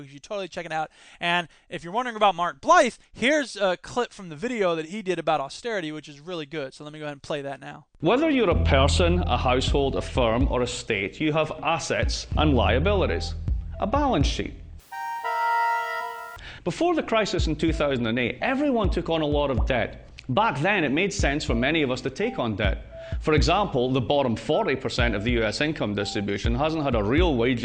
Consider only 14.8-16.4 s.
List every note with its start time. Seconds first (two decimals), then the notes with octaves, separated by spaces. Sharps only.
14.92 G5 A#5
15.24 A#4 E5 F5 A#5 B5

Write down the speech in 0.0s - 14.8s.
You should totally check it out. And if you're wondering about Mark Blyth, here's a clip from the video that he did about austerity, which is really good. So let me go ahead and play that now. Whether you're a person, a household, a firm, or a state, you have assets and liabilities. A balance sheet.